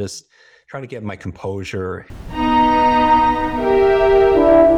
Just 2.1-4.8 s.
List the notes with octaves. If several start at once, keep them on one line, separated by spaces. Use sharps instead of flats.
B3 D#4 A#5
G4 A#4 E5
D4 E4